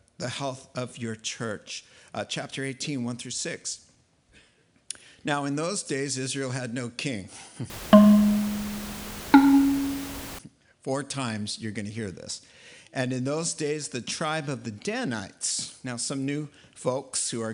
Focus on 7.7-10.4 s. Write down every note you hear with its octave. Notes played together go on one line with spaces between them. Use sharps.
G#3
C#4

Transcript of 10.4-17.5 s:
Four times you're going to hear this. And in those days, the tribe of the Danites, now some new folks who are